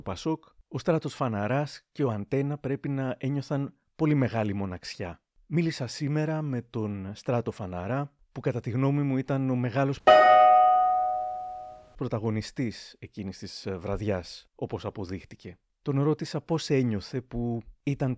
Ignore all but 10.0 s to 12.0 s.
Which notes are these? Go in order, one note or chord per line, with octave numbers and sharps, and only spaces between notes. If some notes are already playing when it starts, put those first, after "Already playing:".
D#5 F#5 D#6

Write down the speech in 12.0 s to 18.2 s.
πρωταγωνιστής εκείνης της ε, βραδιάς, όπως αποδείχτηκε. Τον ρώτησα πώς ένιωθε που ήταν